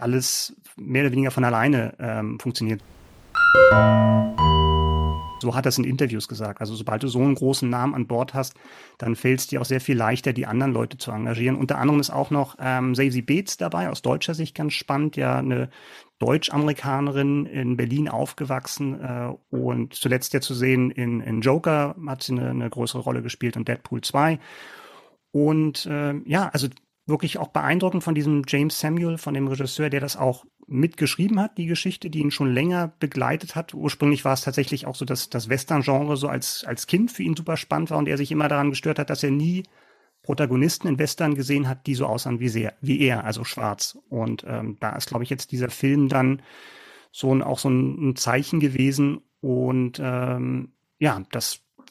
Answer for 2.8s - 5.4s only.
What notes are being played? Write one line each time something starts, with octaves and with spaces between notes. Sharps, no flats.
E6 F6
C5
A2 D#5 B5
D#2 B5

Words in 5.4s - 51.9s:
So hat er es in Interviews gesagt. Also sobald du so einen großen Namen an Bord hast, dann fällt es dir auch sehr viel leichter, die anderen Leute zu engagieren. Unter anderem ist auch noch ähm, Sazy Beetz dabei, aus deutscher Sicht ganz spannend, ja eine Deutsch-Amerikanerin in Berlin aufgewachsen äh, und zuletzt ja zu sehen in, in Joker hat sie eine, eine größere Rolle gespielt und Deadpool 2. Und äh, ja, also wirklich auch beeindruckend von diesem James Samuel, von dem Regisseur, der das auch mitgeschrieben hat, die Geschichte, die ihn schon länger begleitet hat. Ursprünglich war es tatsächlich auch so, dass das Western-Genre so als, als Kind für ihn super spannend war und er sich immer daran gestört hat, dass er nie Protagonisten in Western gesehen hat, die so aussahen wie, sehr, wie er, also schwarz. Und ähm, da ist, glaube ich, jetzt dieser Film dann so ein, auch so ein, ein Zeichen gewesen. Und ähm, ja, das